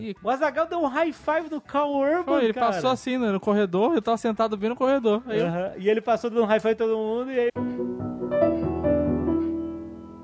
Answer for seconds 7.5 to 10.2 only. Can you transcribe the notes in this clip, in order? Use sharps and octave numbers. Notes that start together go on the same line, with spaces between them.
B1 B3 B4
B2 F#3 B3
B1
B2 F#3 B3
D5
E1 E4 E5
E2 B2 F#3
E1 D4 D5
E2 B2 F#3
E4